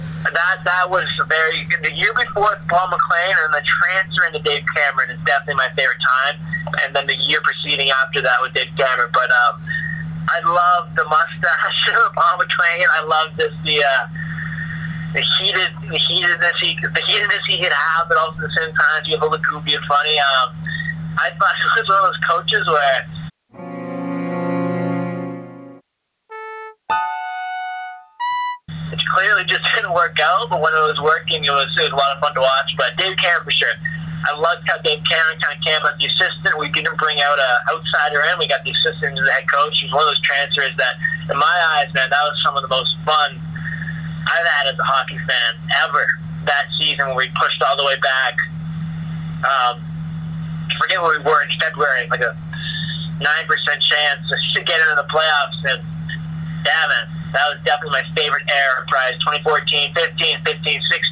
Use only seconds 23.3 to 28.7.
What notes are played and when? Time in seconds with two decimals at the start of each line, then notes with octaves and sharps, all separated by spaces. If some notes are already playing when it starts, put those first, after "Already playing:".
23.53 B2 F3 C#4
26.31 A4
26.90 F#5 A5 D#6 F#6
28.20 B5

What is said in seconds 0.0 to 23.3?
that that was very the year before Paul McLean and the transfer into Dave Cameron is definitely my favorite time, and then the year preceding after that with Dave Cameron. But um, I love the mustache of Paul McLean. I love this the. Uh, the heated, the heatedness he, the heatedness he could have, but also at the same time, you have a little goofy and funny. Um, I thought he was one of those coaches where